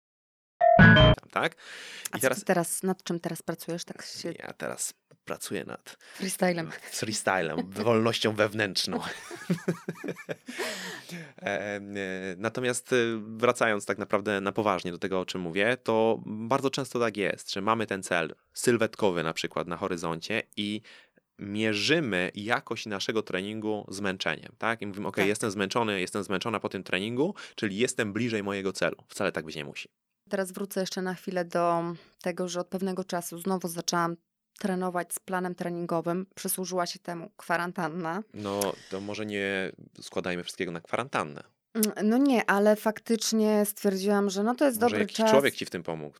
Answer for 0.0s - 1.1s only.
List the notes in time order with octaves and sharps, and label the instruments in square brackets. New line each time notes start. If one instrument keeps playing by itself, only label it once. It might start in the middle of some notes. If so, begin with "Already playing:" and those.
[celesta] E5 F5
[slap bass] A2 E3 F#3 [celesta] F#6 G#6
[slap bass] A#1 D3 [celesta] D#5 G7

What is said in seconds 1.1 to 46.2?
tam, tak? A I co ty teraz, nad czym teraz pracujesz? Tak się ja teraz pracuję nad freestylem. freestylem, wolnością wewnętrzną. E, e, Natomiast e, wracając tak naprawdę na poważnie do tego, o czym mówię, to bardzo często tak jest, że mamy ten cel sylwetkowy na przykład na horyzoncie i mierzymy jakość naszego treningu zmęczeniem, tak? I mówimy, ok, Tak. jestem zmęczony, jestem zmęczona po tym treningu, czyli jestem bliżej mojego celu. Wcale tak być nie musi. Teraz wrócę jeszcze na chwilę do tego, że od pewnego czasu znowu zaczęłam trenować z planem treningowym. Przysłużyła się temu kwarantanna. No, to może nie składajmy wszystkiego na kwarantannę. Mm, No nie, ale faktycznie stwierdziłam, że no to jest Może dobry jakiś czas. człowiek ci w tym pomógł,